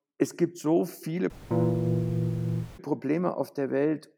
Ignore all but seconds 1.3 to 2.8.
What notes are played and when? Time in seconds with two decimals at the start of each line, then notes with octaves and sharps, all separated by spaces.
1.51 A#2 E3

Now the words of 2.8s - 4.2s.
Probleme auf der Welt.